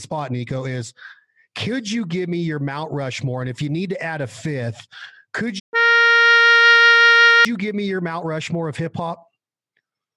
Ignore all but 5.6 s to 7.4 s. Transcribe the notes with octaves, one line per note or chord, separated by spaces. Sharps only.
A#4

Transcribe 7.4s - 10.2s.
you give me your Mount Rushmore of hip hop?